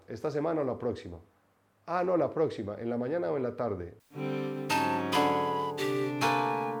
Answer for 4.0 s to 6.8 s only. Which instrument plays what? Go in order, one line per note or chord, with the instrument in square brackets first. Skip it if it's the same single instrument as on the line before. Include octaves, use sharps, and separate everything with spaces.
[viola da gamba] D3 G3 C4
[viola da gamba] G#2 F#3 C#4 [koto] D#4 [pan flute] A5
[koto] D3 G#4 [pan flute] B5
[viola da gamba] C3 D4 [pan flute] G4
[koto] A3 A#3 B4 [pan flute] G#5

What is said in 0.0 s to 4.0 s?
¿Esta semana o la próxima? Ah, no, la próxima, en la mañana o en la tarde.